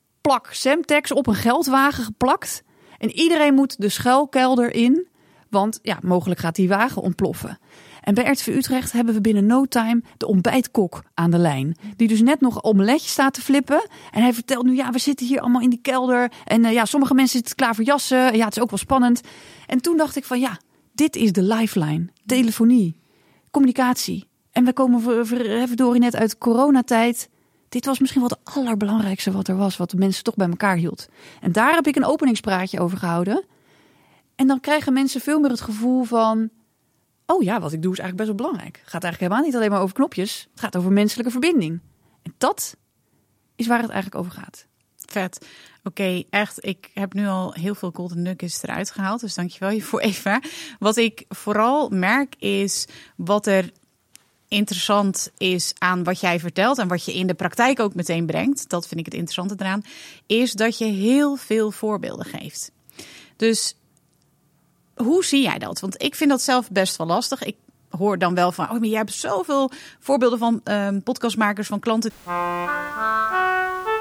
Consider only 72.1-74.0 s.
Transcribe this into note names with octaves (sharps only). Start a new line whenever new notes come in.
F3
D4
A3
F#4
A4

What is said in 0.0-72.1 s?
plak Semtex op een geldwagen geplakt. En iedereen moet de schuilkelder in, want ja, mogelijk gaat die wagen ontploffen. En bij RTV Utrecht hebben we binnen no time de ontbijtkok aan de lijn. Die dus net nog omeletje staat te flippen. En hij vertelt nu, ja, we zitten hier allemaal in die kelder. En eh, ja, sommige mensen zitten klaar voor jassen. Ja, het is ook wel spannend. En toen dacht ik van, ja, dit is de lifeline. Telefonie, communicatie. En we komen verdorie net uit coronatijd. Dit was misschien wel het allerbelangrijkste wat er was. Wat de mensen toch bij elkaar hield. En daar heb ik een openingspraatje over gehouden. En dan krijgen mensen veel meer het gevoel van... Oh ja, wat ik doe is eigenlijk best wel belangrijk. Het gaat eigenlijk helemaal niet alleen maar over knopjes. Het gaat over menselijke verbinding. En dat is waar het eigenlijk over gaat. Vet. Oké, echt. Ik heb nu al heel veel golden nuggets eruit gehaald. Dus dankjewel hiervoor, Eva. Wat ik vooral merk is wat er interessant is aan wat jij vertelt en wat je in de praktijk ook meteen brengt. Dat vind ik het interessante eraan. Is dat je heel veel voorbeelden geeft. Dus hoe zie jij dat? Want ik vind dat zelf best wel lastig. Ik hoor dan wel van, oh, maar jij hebt zoveel voorbeelden van ehm, podcastmakers, van klanten